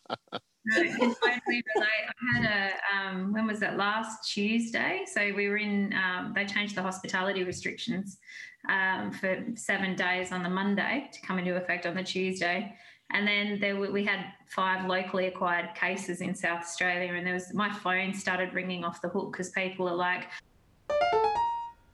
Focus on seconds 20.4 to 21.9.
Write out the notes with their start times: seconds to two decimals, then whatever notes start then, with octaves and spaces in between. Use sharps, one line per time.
20.90 D5
21.01 F5
21.12 A4
21.24 G#5
21.35 A#5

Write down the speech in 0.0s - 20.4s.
had a um, when was it last Tuesday? So we were in. Um, they changed the hospitality restrictions um, for seven days on the Monday to come into effect on the Tuesday, and then there we had five locally acquired cases in South Australia, and there was my phone started ringing off the hook because people are like,